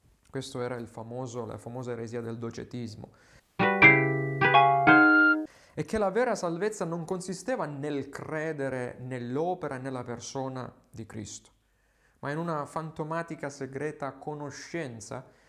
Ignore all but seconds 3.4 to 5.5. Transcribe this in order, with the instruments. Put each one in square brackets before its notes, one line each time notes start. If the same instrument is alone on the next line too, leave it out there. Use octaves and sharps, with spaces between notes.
[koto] G3 F#4 B4
[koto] C#3 E4 G4 [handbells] B6 [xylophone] C7 D7
[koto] G4 G#4 B4
[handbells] F5 [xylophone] G#5 C#6
[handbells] D#4 [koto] G#4 C5 [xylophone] F#5 [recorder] F6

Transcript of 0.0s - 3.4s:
Questo era famoso, la famosa eresia del docetismo